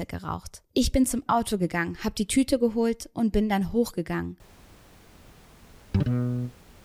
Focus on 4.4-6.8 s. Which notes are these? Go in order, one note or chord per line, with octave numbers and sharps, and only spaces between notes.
G2
D3
B2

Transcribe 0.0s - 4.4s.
geraucht. Ich bin zum Auto gegangen, habe die Tüte geholt und bin dann hochgegangen.